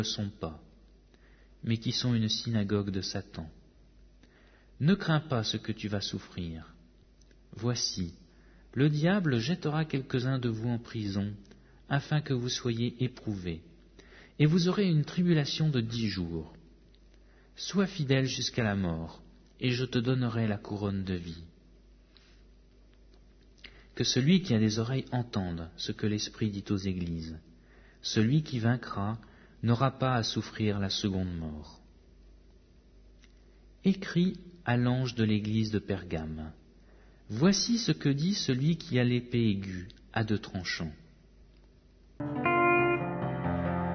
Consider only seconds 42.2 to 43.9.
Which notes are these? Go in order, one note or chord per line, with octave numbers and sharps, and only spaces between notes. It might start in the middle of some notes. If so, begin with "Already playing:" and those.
Already playing: F1 D3
B3
F4
D3
C2
F3
C2
F2
F3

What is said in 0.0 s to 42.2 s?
sont pas, mais qui sont une synagogue de Satan. Ne crains pas ce que tu vas souffrir. Voici, le diable jettera quelques-uns de vous en prison, afin que vous soyez éprouvés, et vous aurez une tribulation de dix jours. Sois fidèle jusqu'à la mort, et je te donnerai la couronne de vie. Que celui qui a des oreilles entende ce que l'Esprit dit aux églises. Celui qui vaincra n'aura pas à souffrir la seconde mort. Écrit à l'ange de l'église de Pergame. Voici ce que dit celui qui a l'épée aiguë à deux tranchants.